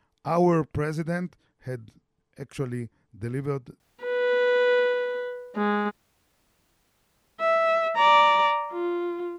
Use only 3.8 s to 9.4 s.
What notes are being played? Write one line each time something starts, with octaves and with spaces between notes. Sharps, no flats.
B4
G#3
E5
D5 A#5
F4